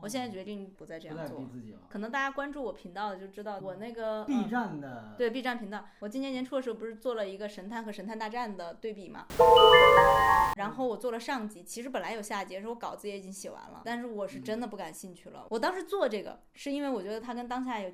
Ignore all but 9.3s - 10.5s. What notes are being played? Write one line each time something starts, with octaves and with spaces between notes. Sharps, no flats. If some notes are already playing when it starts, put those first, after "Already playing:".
A#4 B4 E5 A5 C6
A4 B4 A5 D#6 F#7
B5 D6 A6 C7
C#5 C6 D6
G5 A#5 C6 G#6 A#6
A5 A#5 C#6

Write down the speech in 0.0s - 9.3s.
我现在决定不再这样做。可能大家关注我频道的就知道我那个 B 站的对 B 站频道，我今年年初的时候不是做了一个神探和神探大战的对比嘛？